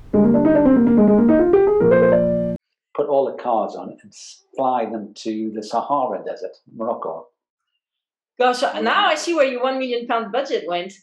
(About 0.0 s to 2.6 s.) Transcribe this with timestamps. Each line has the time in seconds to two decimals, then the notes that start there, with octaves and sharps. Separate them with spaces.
0.13 D3 G3 G#3
0.24 A#3
0.34 D4
0.45 D#4
0.55 D4
0.65 C4
0.76 A#3
0.87 A#3
0.97 G#3
1.08 G#3
1.18 A#3
1.29 D#4
1.39 F4
1.53 G4
1.67 G#4
1.80 A#2 F3 A#4
1.91 C5
2.02 C5
2.12 D5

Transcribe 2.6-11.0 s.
put all the cars on, and fly them to the Sahara Desert, Morocco. Gosh, now I see where your one million pound budget went.